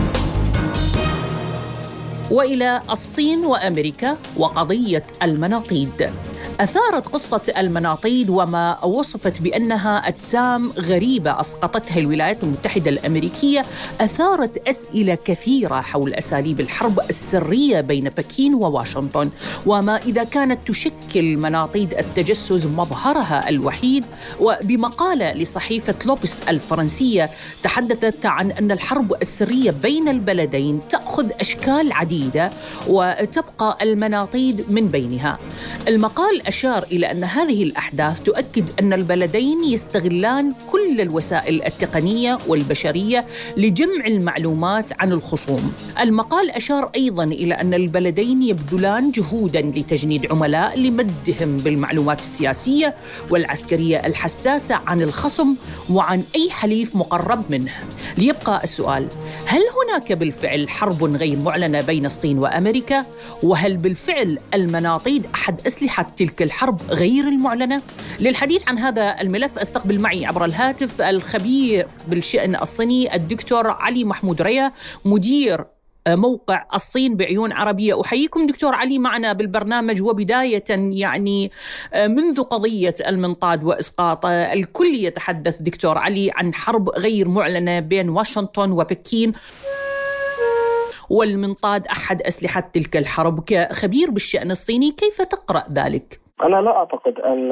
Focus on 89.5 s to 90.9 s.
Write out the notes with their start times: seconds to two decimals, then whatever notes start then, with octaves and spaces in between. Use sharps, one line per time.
89.63 C#5
90.39 A#4